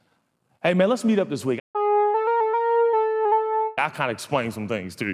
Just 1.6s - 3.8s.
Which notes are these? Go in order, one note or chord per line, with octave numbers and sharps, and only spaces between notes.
G#4
A4
A#4
A4
A#4
A4
G#4
A4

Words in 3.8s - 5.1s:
I kind of explain some things to you.